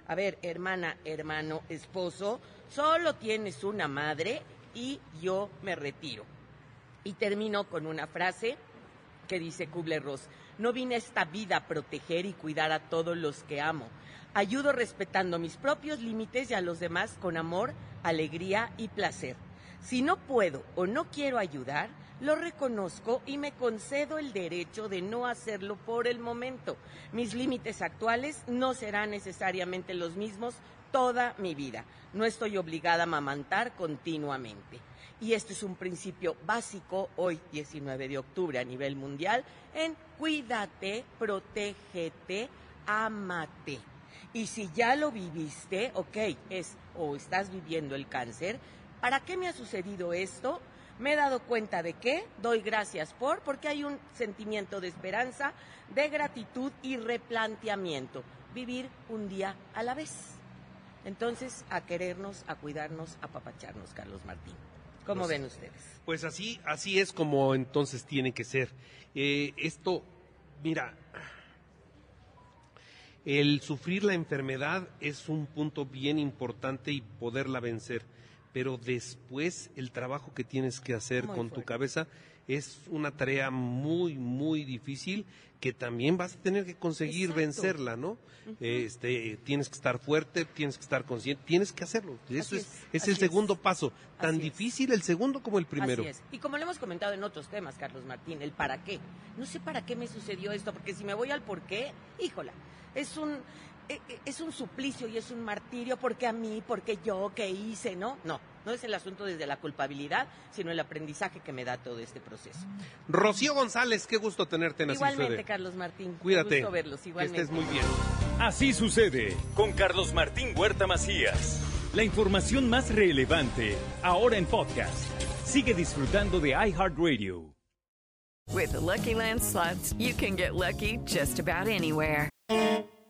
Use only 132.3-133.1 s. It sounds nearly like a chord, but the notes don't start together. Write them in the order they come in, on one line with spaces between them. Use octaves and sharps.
A3 F4 D#4 G#3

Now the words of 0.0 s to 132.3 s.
A ver, hermana, hermano, esposo, solo tienes una madre y yo me retiro. Y termino con una frase que dice Kubler-Ross, no vine a esta vida a proteger y cuidar a todos los que amo. Ayudo respetando mis propios límites y a los demás con amor, alegría y placer. Si no puedo o no quiero ayudar, lo reconozco y me concedo el derecho de no hacerlo por el momento. Mis límites actuales no serán necesariamente los mismos toda mi vida. No estoy obligada a mamantar continuamente. Y este es un principio básico hoy, 19 de octubre, a nivel mundial, en cuídate, protégete, amate. Y si ya lo viviste, ok, es o estás viviendo el cáncer, ¿Para qué me ha sucedido esto? Me he dado cuenta de que doy gracias por, porque hay un sentimiento de esperanza, de gratitud y replanteamiento. Vivir un día a la vez. Entonces, a querernos, a cuidarnos, a papacharnos, Carlos Martín. ¿Cómo pues, ven ustedes? Pues así, así es como entonces tiene que ser. Eh, esto, mira, el sufrir la enfermedad es un punto bien importante y poderla vencer pero después el trabajo que tienes que hacer Muy con tu cabeza es una tarea muy, muy difícil que también vas a tener que conseguir Exacto. vencerla, ¿no? Este, tienes que estar fuerte, tienes que estar consciente, tienes que hacerlo. Eso es, es, el es. segundo paso. Tan Así difícil el segundo como el primero. Así es. Y como lo hemos comentado en otros temas, Carlos Martín, el para qué. No sé para qué me sucedió esto, porque si me voy al por qué, híjola, es un eh, eh, es un suplicio y es un martirio porque a mí, porque yo, ¿qué hice? No, no, no es el asunto desde la culpabilidad, sino el aprendizaje que me da todo este proceso. Rocío González, qué gusto tenerte en Así igualmente, Sucede. Carlos Martín. Cuídate. Qué gusto verlos, que estés muy bien. Así sucede con Carlos Martín Huerta Macías. La información más relevante ahora en podcast. Sigue disfrutando de iHeartRadio. With the Lucky Land slots, you can get lucky just about anywhere.